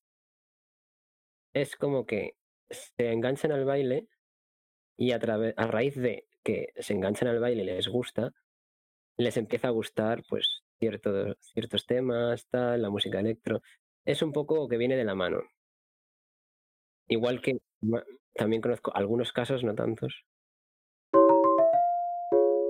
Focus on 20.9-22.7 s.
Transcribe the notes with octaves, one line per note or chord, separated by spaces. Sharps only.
E4 G4 C#5 C6
A#5
C6
E5
F5
F4 G#4 C#5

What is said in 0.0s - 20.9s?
Es como que se enganchan al baile y a, a raíz de que se enganchan al baile y les gusta, les empieza a gustar pues ciertos, ciertos temas, tal, la música electro. Es un poco que viene de la mano. Igual que también conozco algunos casos, no tantos,